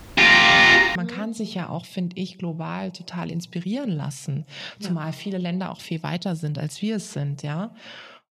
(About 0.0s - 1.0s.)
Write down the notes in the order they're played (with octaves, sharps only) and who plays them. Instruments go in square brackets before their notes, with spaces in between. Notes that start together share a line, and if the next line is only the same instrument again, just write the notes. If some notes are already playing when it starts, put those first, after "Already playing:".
[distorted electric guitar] F4 G4 [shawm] A#5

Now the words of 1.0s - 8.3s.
man kann sich ja auch, finde ich, global total inspirieren lassen. Zumal ja. viele Länder auch viel weiter sind, als wir es sind, ja.